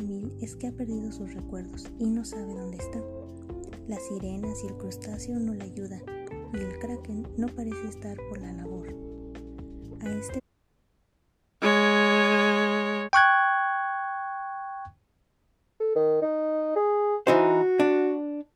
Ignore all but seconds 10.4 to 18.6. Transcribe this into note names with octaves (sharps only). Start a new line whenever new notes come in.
G#3 C#5
G5 C#6 F#6 G#6
A4
D#3
D#4
G#4
E3 D#4 F#4 C5
D4